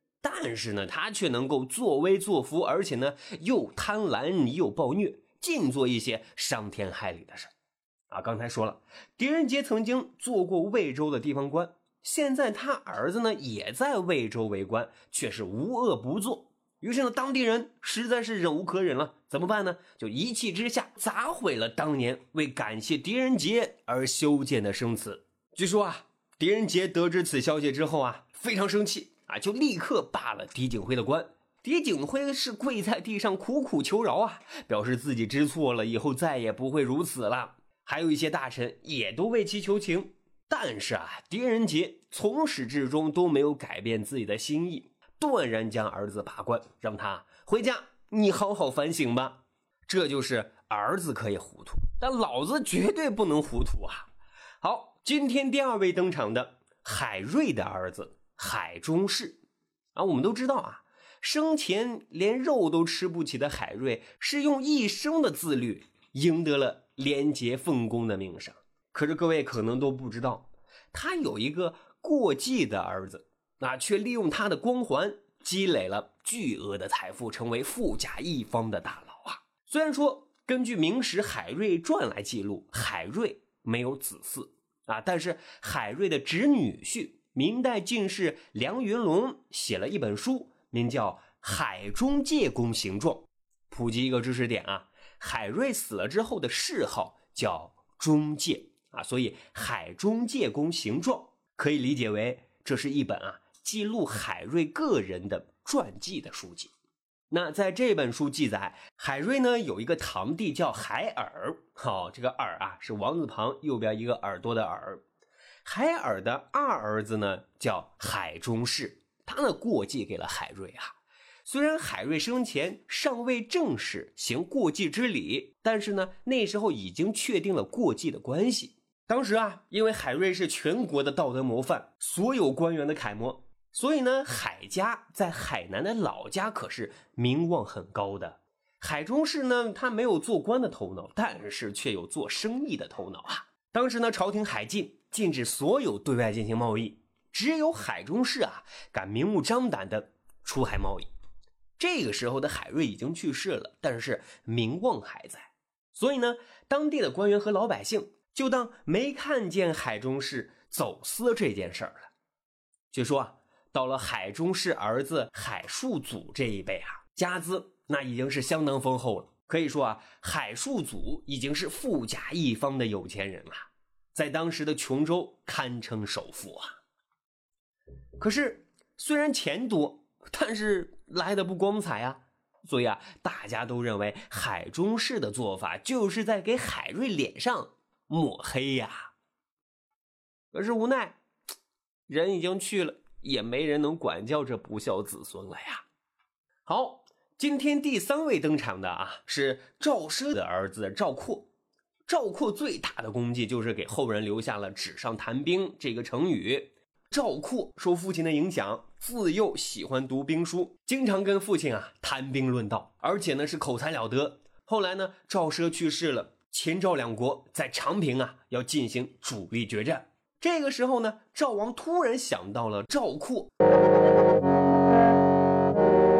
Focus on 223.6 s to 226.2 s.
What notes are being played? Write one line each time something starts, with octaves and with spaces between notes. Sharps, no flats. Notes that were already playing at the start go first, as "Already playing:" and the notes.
Already playing: G#2 D#3 F#3
G#4 C#5
F#4 A#4
G#4 C#5
A#4 D#5
G#4 C#5
F#4 A#4
F#2 C#3 F#3
C#4 F#4
C#4
A#3 D#4
A#3
D#2 D#3 F#3 G#3